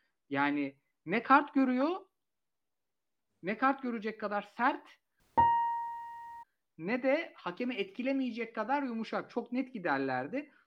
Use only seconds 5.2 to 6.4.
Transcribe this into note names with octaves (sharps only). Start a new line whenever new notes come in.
A#5